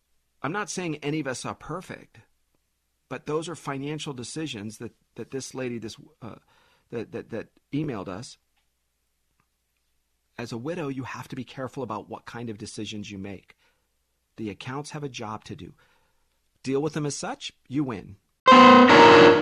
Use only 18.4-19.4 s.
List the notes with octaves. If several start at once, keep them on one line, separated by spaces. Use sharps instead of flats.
B3 C5
D4 D#4 F4 A#4 C#5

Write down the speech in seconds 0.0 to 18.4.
I'm not saying any of us are perfect, but those are financial decisions that, that this lady this uh, that, that that emailed us. As a widow, you have to be careful about what kind of decisions you make. The accounts have a job to do. Deal with them as such, you win.